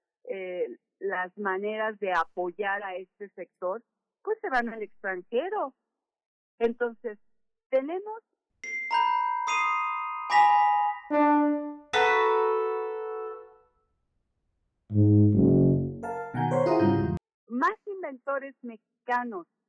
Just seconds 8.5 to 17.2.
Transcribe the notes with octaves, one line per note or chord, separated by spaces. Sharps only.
C7
A#5 B5 G6
C6 D#6 C7 D#7 F7
G#5 B5 D6 A#6 B6 F7
D4
F#4 A4 B4 A#5
G#2
F#1
A#4 F5 A5
B2 D#3 F#5 G#5 A#5 G6
A#4 C5 C#5 F#5 B5 C6
E4 F4 G#4 F#5 A#5 D#6
G#2 C#3 G3 F4 A#5 G6
E2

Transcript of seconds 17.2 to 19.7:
más inventores mexicanos